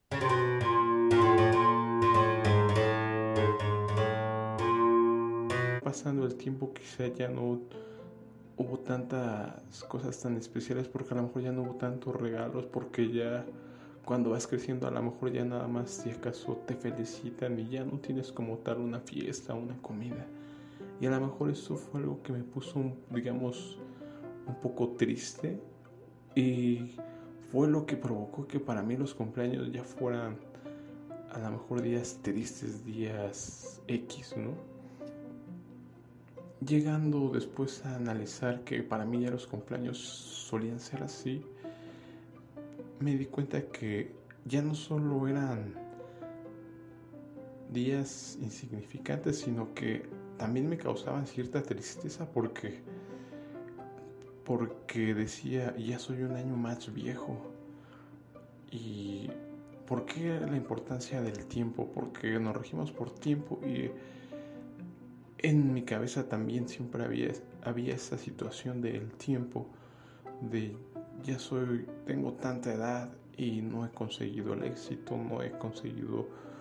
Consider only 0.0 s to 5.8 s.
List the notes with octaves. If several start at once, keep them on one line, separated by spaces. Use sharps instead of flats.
C#3
C3
B2
A#2
A#2
A2
A2
A#2
A#2
A2
G#2
G#2
A2
G#2
G#2
G#2
A2
A#2
B2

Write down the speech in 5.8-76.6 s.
pasando el tiempo quizá ya no hubo tantas cosas tan especiales porque a lo mejor ya no hubo tantos regalos porque ya cuando vas creciendo a lo mejor ya nada más si acaso te felicitan y ya no tienes como tal una fiesta, una comida. Y a lo mejor eso fue algo que me puso, digamos, un poco triste y fue lo que provocó que para mí los cumpleaños ya fueran a lo mejor días tristes, días X, ¿no? Llegando después a analizar que para mí ya los cumpleaños solían ser así, me di cuenta que ya no solo eran días insignificantes, sino que también me causaban cierta tristeza porque porque decía, ya soy un año más viejo. ¿Y por qué la importancia del tiempo? Porque nos regimos por tiempo y en mi cabeza también siempre había, había esa situación del tiempo, de ya soy, tengo tanta edad y no he conseguido el éxito, no he conseguido